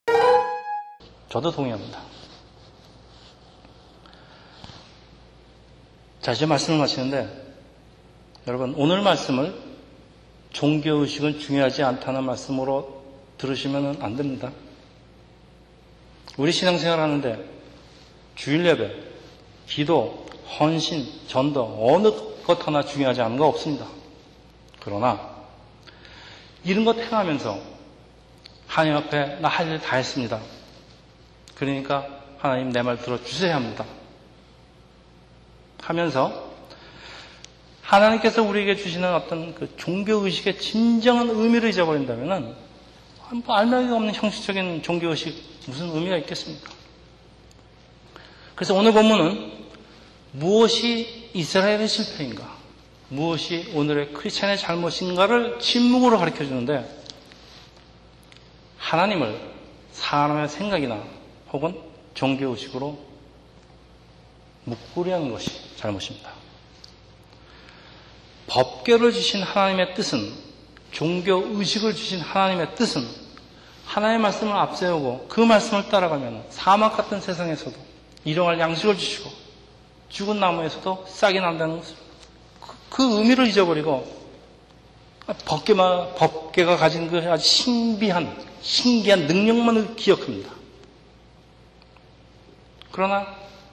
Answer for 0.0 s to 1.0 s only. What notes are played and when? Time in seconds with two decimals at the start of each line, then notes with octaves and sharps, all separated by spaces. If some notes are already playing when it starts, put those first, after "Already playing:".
0.08 A#4
0.14 G5
0.21 B4
0.28 G#5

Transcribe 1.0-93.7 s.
저도 동의합니다. 자 이제 말씀을 마치는데 여러분 오늘 말씀을 종교의식은 중요하지 않다는 말씀으로 들으시면 안 됩니다. 우리 신앙생활 하는데 주일 예배, 기도, 헌신, 전도 어느 것 하나 중요하지 않은 거 없습니다. 그러나 이런 것 행하면서 하나님 앞에 나 할 일 다 했습니다. 그러니까 하나님 내 말 들어주셔야 합니다. 하면서 하나님께서 우리에게 주시는 어떤 그 종교의식의 진정한 의미를 잊어버린다면 뭐 알마기가 없는 형식적인 종교의식 무슨 의미가 있겠습니까? 그래서 오늘 본문은 무엇이 이스라엘의 실패인가? 무엇이 오늘의 크리스찬의 잘못인가를 침묵으로 가르쳐 주는데 하나님을 사람의 생각이나 혹은 종교의식으로 묵구리하는 것이 잘못입니다. 법계를 주신 하나님의 뜻은 종교 의식을 주신 하나님의 뜻은 하나님의 말씀을 앞세우고 그 말씀을 따라가면 사막 같은 세상에서도 일용할 양식을 주시고 죽은 나무에서도 싹이 난다는 것을 그, 그 의미를 잊어버리고 법계만 법계가 가진 그 아주 신비한 신기한 능력만을 기억합니다. 그러나